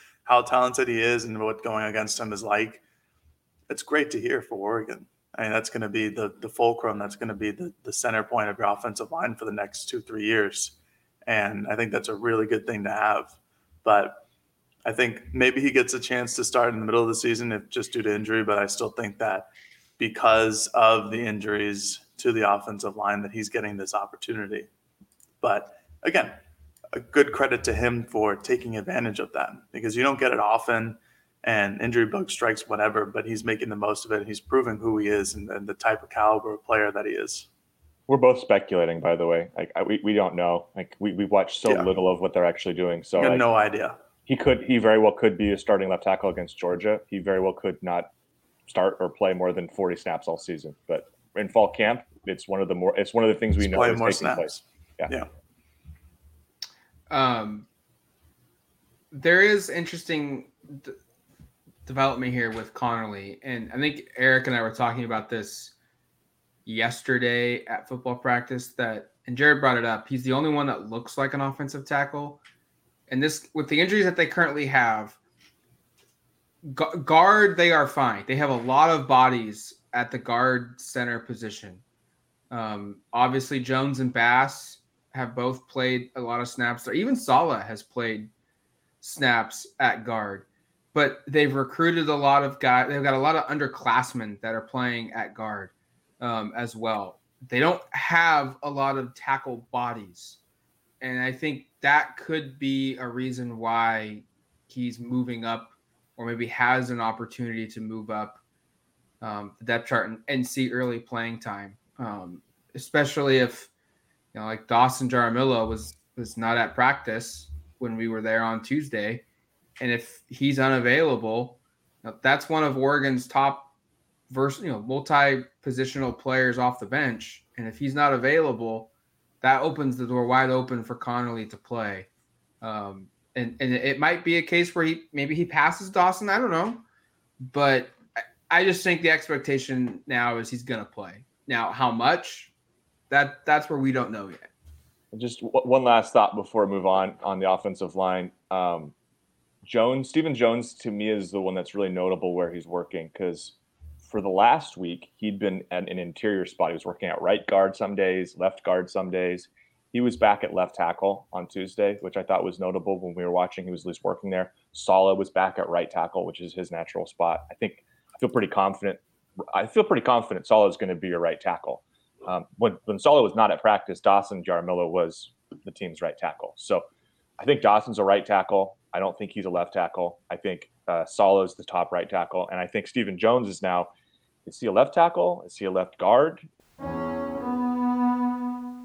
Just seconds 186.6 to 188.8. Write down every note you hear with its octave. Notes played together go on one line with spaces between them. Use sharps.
E2 C#4
B3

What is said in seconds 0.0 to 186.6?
how talented he is and what going against him is like, it's great to hear for Oregon. I mean, that's going to be the the fulcrum. That's going to be the the center point of your offensive line for the next two three years, and I think that's a really good thing to have. But I think maybe he gets a chance to start in the middle of the season if just due to injury. But I still think that because of the injuries to the offensive line that he's getting this opportunity. But again, a good credit to him for taking advantage of that because you don't get it often and injury bug strikes whatever, but he's making the most of it. And he's proving who he is and, and the type of caliber of player that he is. We're both speculating, by the way. Like I, we, we don't know. Like we, we watched so Yeah. little of what they're actually doing. So I have like, no idea. he could he very well could be a starting left tackle against Georgia. He very well could not start or play more than 40 snaps all season. But in fall camp, it's one of the more it's one of the things we He's know playing is more taking snaps. place. Yeah. Yeah. Um, there is interesting d- development here with Conerly, and I think Eric and I were talking about this yesterday at football practice. That and Jared brought it up. He's the only one that looks like an offensive tackle, and this with the injuries that they currently have. Guard, they are fine. They have a lot of bodies at the guard center position. Um, obviously, Jones and Bass have both played a lot of snaps there. Even Sala has played snaps at guard, but they've recruited a lot of guys. They've got a lot of underclassmen that are playing at guard um, as well. They don't have a lot of tackle bodies, and I think that could be a reason why he's moving up, or maybe has an opportunity to move up um, the depth chart and, and see early playing time, um, especially if you know, like Dawson Jaramillo was was not at practice when we were there on Tuesday, and if he's unavailable, that's one of Oregon's top you know multi-positional players off the bench, and if he's not available, that opens the door wide open for Conerly to play. Um, and and it might be a case where he maybe he passes Dawson. I don't know, but I, I just think the expectation now is he's going to play. Now, how much? That that's where we don't know yet. Just one last thought before we move on on the offensive line. Um, Jones, Stephen Jones, to me is the one that's really notable where he's working because for the last week he'd been at an interior spot. He was working at right guard some days, left guard some days. He was back at left tackle on Tuesday, which I thought was notable when we were watching. He was at least working there. Sala was back at right tackle, which is his natural spot. I think I feel pretty confident. I feel pretty confident Sala is going to be your right tackle. Um, when when Sala was not at practice, Dawson Jaramillo was the team's right tackle. So I think Dawson's a right tackle. I don't think he's a left tackle. I think uh, Sala the top right tackle, and I think Stephen Jones is now. Is he a left tackle? Is he a left guard?